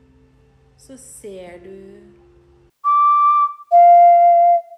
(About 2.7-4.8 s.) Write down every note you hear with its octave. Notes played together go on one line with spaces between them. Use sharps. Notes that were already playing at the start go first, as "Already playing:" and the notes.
D6
F5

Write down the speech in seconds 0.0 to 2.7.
Så ser du